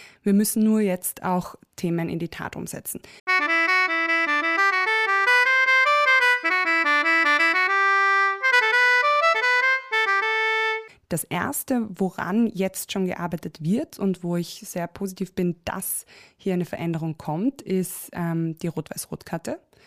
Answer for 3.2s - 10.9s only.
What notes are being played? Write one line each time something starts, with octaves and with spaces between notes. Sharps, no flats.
F#4
D4
E4
F#4
E4
E4
D4
E4
G4
F#4
A4
G4
B4
C5
C5
D5
C5
B4
E4
F#4
E4
D4
E4
D4
E4
F#4
G4
C5
B4
A4
B4
D5
E5
A4
B4
C5
A4
G4
A4